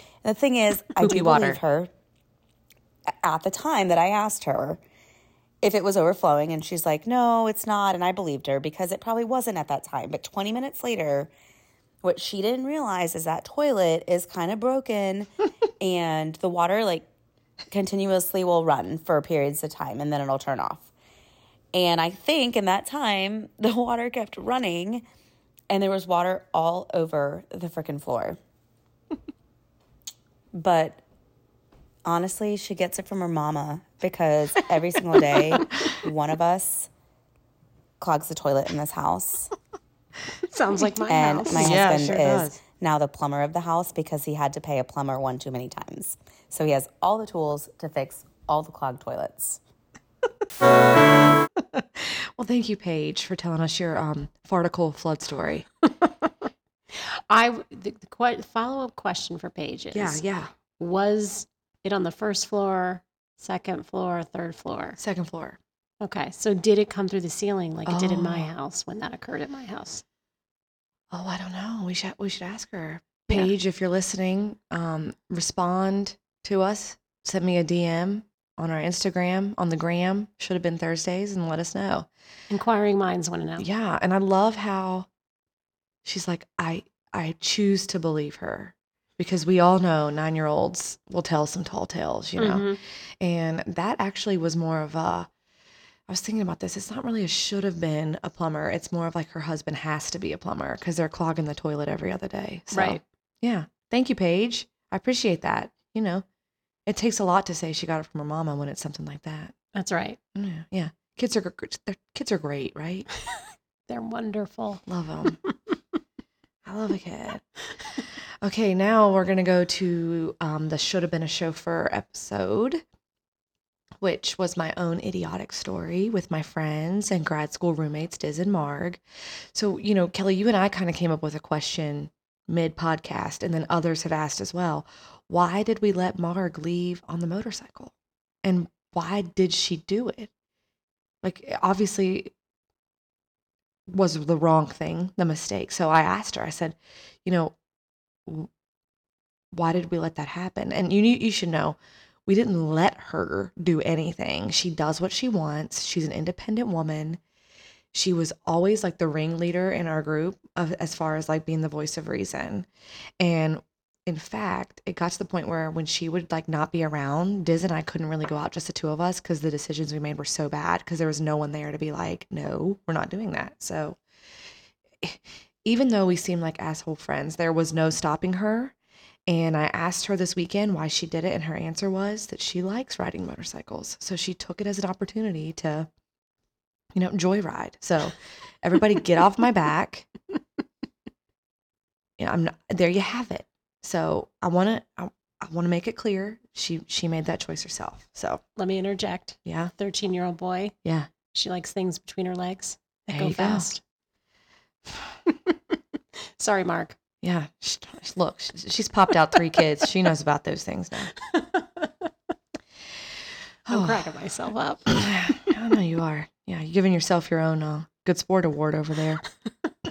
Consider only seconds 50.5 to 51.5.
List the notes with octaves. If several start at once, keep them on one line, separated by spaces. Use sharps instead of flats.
B2 A3 C#4 F#4
D3 A3 E4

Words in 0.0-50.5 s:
And the thing is, I do water. believe her at the time that I asked her if it was overflowing, and she's like, no, it's not. And I believed her because it probably wasn't at that time. But 20 minutes later, what she didn't realize is that toilet is kind of broken and the water like continuously will run for periods of time and then it'll turn off. And I think in that time, the water kept running and there was water all over the freaking floor. but honestly, she gets it from her mama because every single day, one of us clogs the toilet in this house. Sounds like my And house. my Yeah, husband sure is does. now the plumber of the house because he had to pay a plumber one too many times. So he has all the tools to fix all the clogged toilets.